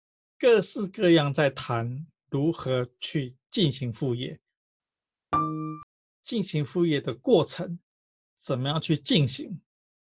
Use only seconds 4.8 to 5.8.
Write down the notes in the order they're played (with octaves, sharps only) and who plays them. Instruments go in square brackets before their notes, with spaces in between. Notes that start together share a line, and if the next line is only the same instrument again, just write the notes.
[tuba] D#3 [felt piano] D6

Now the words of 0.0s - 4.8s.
各式各样在谈如何去进行副业，